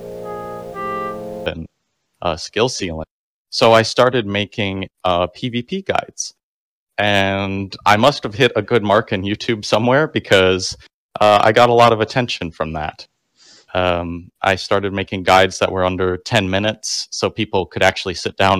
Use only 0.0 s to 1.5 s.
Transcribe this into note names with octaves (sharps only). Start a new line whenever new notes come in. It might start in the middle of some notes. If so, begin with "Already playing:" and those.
Already playing: A#2 F3 G#3
G#4
A2 F3 G#3 G4